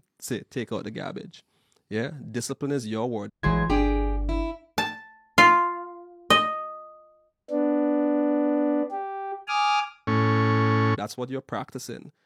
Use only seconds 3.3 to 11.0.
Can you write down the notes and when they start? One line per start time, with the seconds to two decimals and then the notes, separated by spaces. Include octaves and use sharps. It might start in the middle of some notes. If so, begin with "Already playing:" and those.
3.43 A#1 E3 F#3 G#3 C6 G#6
3.70 G1 D4 G4 G#4 G5
4.29 E4
4.78 A5
5.38 F4
6.30 D#5
7.50 B3 D4
8.91 G4
9.48 G#5 D6 D#6 F6
10.07 A2 C#4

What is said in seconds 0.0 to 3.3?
say take out the garbage. Yeah. Discipline is your word.